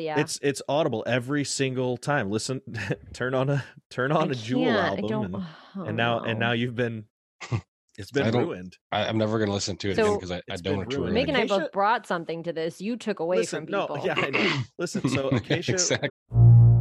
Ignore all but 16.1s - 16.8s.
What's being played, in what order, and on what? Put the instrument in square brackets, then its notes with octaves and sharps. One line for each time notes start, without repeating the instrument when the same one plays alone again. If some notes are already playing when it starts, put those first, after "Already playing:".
[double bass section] A#1 A#2